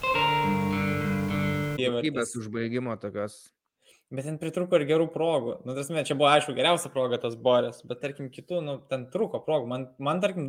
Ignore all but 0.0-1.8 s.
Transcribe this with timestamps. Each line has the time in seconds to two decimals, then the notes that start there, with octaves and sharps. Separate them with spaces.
0.03 C5
0.14 D3 A#4
0.44 G2
0.73 D3
1.01 G2
1.31 D3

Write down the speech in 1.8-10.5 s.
kokybės užbaigimo tokios. Bet ten pritruko ir gerų progų. Nu, tas čia buvo aišku geriausia proga tas Borės, bet tarkim kitų, nu, ten trūko progų. Man, man tarkim,